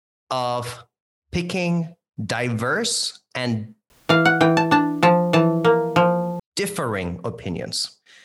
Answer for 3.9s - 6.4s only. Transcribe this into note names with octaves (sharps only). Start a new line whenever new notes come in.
E3 F5
F#5
E3 G5
A5
D4 A5
F3 A5
E3 A5
A#3
F3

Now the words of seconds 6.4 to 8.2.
differing opinions.